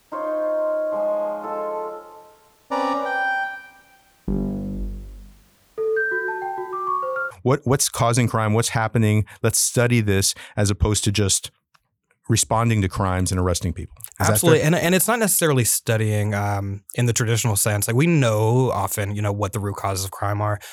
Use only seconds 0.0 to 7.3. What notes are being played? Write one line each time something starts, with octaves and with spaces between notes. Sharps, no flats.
D#4 F4 C5 C#5
F3 G#3 D#5 G#5
F4 A4
C4 C#4 B4 D5 A#5
G5
G1
A4
G6
F#4
A5
G5
F#4
D6
C#6
C5
F6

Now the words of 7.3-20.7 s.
What what's causing crime? What's happening? Let's study this as opposed to just responding to crimes and arresting people. Is Absolutely, and and it's not necessarily studying um, in the traditional sense. Like we know often, you know, what the root causes of crime are.